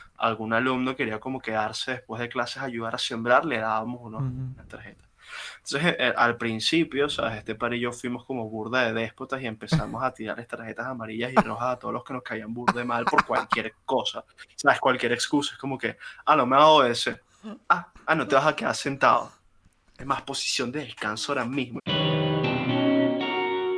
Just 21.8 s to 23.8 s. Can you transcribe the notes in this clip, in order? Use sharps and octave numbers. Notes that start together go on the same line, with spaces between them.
C2 F2 D#3 G3 B4 C#5
B2 C4 F4 G5 A5
B2 C#4 D#4
F#4 A#4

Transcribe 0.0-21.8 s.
algún alumno quería como quedarse después de clases a ayudar a sembrar, le dábamos unos, unas tarjetas. Entonces, eh, al principio, ¿sabes? Este par y yo fuimos como burda de déspotas y empezamos a tirarles tarjetas amarillas y rojas a todos los que nos caían burda de mal por cualquier cosa. ¿Sabes? Cualquier excusa. Es como que, ah, no me a obedecer. Ah, ah, no te vas a quedar sentado. Es más posición de descanso ahora mismo.